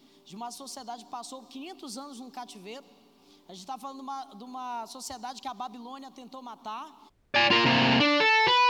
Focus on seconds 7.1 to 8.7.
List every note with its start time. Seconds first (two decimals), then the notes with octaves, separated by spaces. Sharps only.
7.35 D5 G#5
7.51 F4 A#4
7.65 C3 A#3
8.00 D4
8.20 A4
8.48 B4